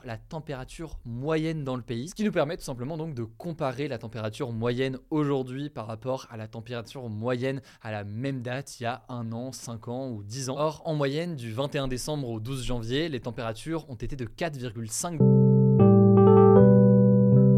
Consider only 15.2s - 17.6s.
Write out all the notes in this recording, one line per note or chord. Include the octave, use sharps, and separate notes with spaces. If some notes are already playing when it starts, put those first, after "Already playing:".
Already playing: C3 G3 A4
A2 G3 G4
G4
A4
G4
B2 G3 B4
C3 G3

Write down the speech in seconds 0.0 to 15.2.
la température moyenne dans le pays, ce qui nous permet tout simplement donc de comparer la température moyenne aujourd'hui par rapport à la température moyenne à la même date il y a un an, 5 ans ou 10 ans. Or, en moyenne, du 21 décembre au 12 janvier, les températures ont été de 4,5